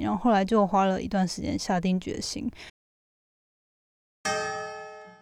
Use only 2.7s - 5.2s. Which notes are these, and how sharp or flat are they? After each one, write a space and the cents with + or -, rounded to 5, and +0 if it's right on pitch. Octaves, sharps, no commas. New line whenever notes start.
A4 -40 D#5 +0 G5 +0